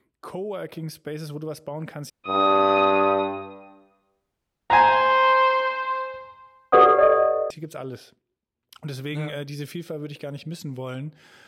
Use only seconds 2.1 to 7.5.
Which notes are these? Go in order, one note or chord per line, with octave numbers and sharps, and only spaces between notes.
G2 D#6
C5 G#5 A#5
G4 A4 B4 D5 F#5 D#6
D5 D#5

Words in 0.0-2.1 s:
Coworking Spaces, wo du was bauen kannst.